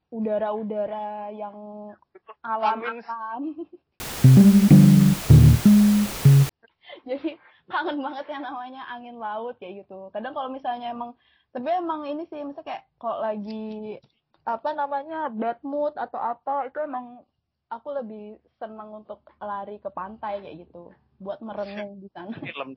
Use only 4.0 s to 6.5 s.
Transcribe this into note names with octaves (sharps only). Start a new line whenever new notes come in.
C3
G3 G#3
D3 F3 G3
D#2 A#2 D3 D#3
G#3
C#3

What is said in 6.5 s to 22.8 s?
jadi kangen banget yang namanya angin laut kayak gitu kadang kalau misalnya emang tapi emang ini sih misalnya kayak kalau lagi apa namanya bad mood atau apa itu emang aku lebih senang untuk lari ke pantai kayak gitu buat merenung di sana film